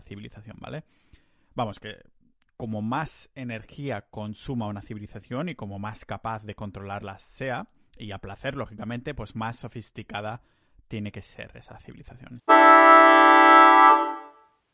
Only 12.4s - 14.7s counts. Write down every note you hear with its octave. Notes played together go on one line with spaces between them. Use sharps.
D4 E4 G4 A4 E5